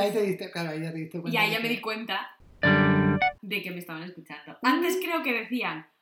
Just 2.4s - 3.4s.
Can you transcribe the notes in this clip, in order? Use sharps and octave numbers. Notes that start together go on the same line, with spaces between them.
F#2 D3 G3 D5
F#5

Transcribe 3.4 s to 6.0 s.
de que me estaban escuchando. Antes creo que decían,